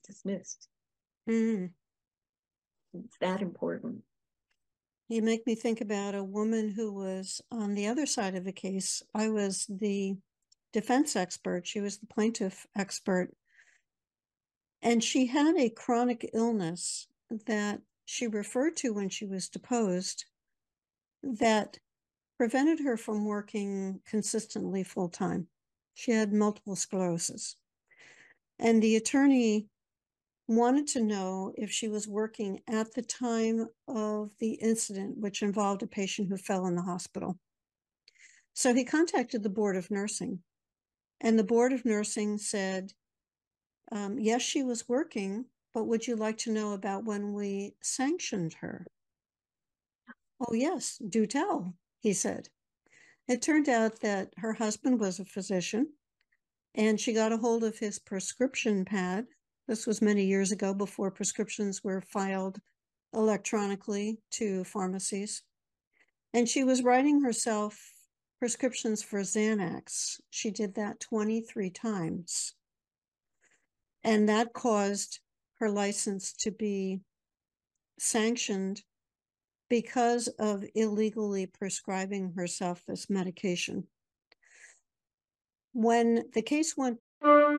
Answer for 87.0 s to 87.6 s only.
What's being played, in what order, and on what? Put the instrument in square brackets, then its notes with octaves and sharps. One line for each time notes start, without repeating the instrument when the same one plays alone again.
[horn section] D4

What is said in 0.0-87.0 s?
dismissed. Mm. It's that important. You make me think about a woman who was on the other side of the case. I was the defense expert, she was the plaintiff expert. And she had a chronic illness that she referred to when she was deposed that prevented her from working consistently full time. She had multiple sclerosis. And the attorney wanted to know if she was working at the time of the incident, which involved a patient who fell in the hospital. So he contacted the Board of Nursing, and the Board of Nursing said, um, Yes, she was working, but would you like to know about when we sanctioned her? Oh, yes, do tell, he said. It turned out that her husband was a physician, and she got a hold of his prescription pad this was many years ago before prescriptions were filed electronically to pharmacies. And she was writing herself prescriptions for Xanax. She did that 23 times. And that caused her license to be sanctioned because of illegally prescribing herself this medication. When the case went